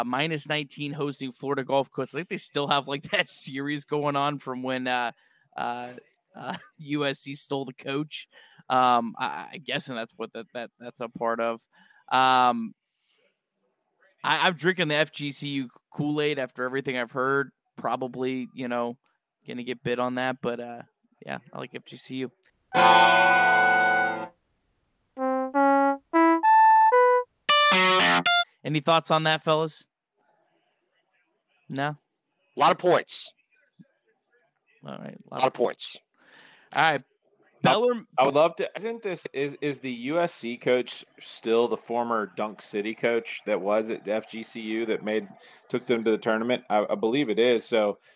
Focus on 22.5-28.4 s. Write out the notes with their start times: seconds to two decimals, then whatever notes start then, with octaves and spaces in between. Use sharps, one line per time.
22.75 A2 F3 B3 F#5
25.19 C4
25.55 C#4
26.14 E4
26.44 A5
26.92 B4
27.50 D5
27.72 F#3
27.99 F2
28.26 F5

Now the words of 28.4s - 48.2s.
Any thoughts on that, fellas? No. A lot of points. All right. A lot, of points. All right. Bellarmine. I would love to. Isn't this is is the USC coach still the former Dunk City coach that was at FGCU that made took them to the tournament? I, I believe it is. So